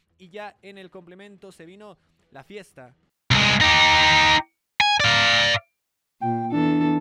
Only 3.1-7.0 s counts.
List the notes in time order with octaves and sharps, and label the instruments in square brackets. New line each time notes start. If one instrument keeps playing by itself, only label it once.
[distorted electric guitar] C2 G#3
D#4 G4
G#5
D5 F5
[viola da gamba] A#2 [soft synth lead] G5
[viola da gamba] E2 E3 A4 [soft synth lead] D4